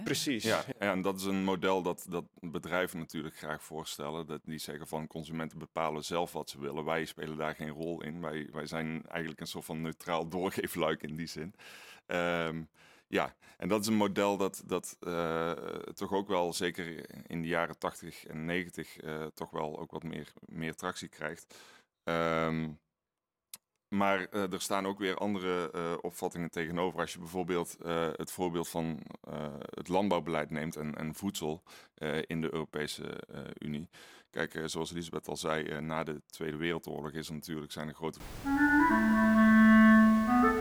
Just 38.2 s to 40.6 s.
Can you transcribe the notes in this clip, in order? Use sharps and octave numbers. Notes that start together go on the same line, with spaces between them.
C#4
D4
D4
E4
A3
A3
A3
B3
A4